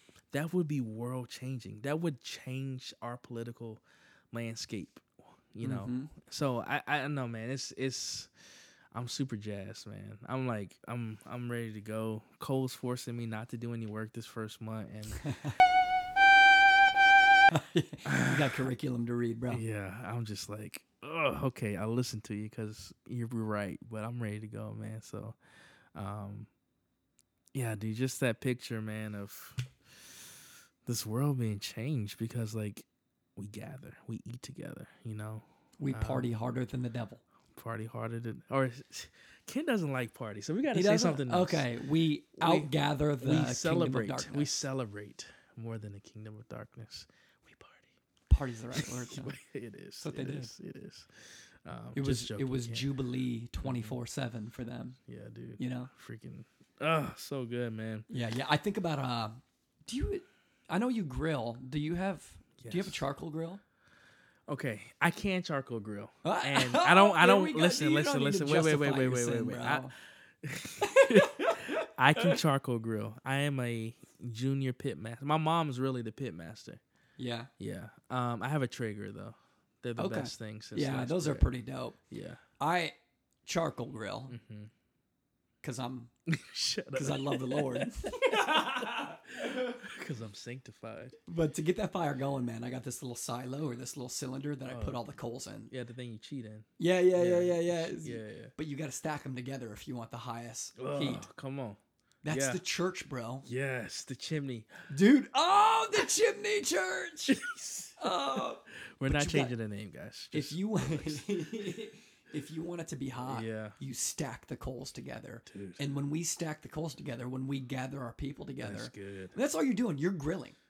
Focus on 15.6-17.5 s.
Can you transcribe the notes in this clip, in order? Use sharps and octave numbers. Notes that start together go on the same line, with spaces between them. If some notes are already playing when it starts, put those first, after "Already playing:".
Already playing: F#5
G5
G5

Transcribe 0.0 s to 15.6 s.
that would be world changing. That would change our political landscape. You know. Mhm. So I I don't know, man. It's it's I'm super jazzed, man. I'm like I'm I'm ready to go. Cole's forcing me not to do any work this first month, and